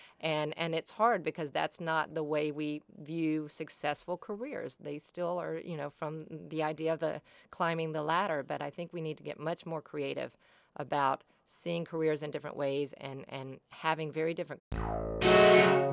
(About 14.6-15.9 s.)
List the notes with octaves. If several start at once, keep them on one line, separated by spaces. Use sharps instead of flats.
A1
F#3 G#3 A3 D#4 F#4
C#3